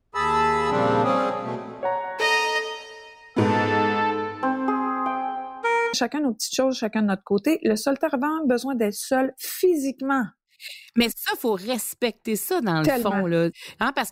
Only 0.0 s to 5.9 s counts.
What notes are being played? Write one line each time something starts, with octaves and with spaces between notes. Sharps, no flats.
D#2 G#4 A5 B5 E6
A#2 C#3 F3 G3 C4 D4
G3 C4 C#4 G#4
B2 A3
C#5 F#5 A#5
A4 D#5 A#5
G#2 B3 A4
C4
G#4
G5
A#4